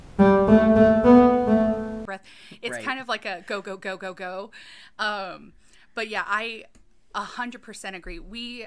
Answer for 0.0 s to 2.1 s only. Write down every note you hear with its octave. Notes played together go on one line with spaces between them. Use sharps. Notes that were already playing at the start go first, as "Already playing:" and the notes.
G3
A3
A3
B3
A3